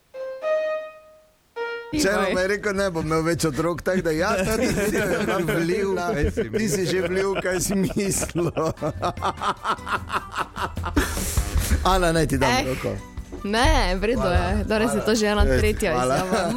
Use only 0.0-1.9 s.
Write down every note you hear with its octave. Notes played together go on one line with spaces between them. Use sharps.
C5
D#5
A#4